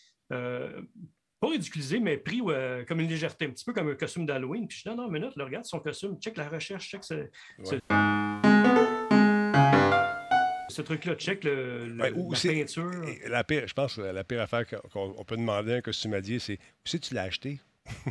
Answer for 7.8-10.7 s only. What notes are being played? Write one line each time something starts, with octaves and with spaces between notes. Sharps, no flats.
G#2
G#3
B3
A4
G#3
C#3
G2
F5
F#5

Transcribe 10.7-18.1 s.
ce truc-là, check le, le- Ouais, la peinture. la pire, je pense que la pire affaire qu'on qu'on- on peut demander à un costumier, c'est où c'est tu l'as acheté?